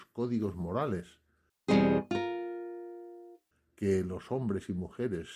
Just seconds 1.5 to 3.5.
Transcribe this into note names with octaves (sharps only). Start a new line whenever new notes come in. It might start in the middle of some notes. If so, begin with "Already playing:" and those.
E2 G2 B2 G3 C4 G#4
F4 A#4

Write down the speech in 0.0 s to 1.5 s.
códigos morales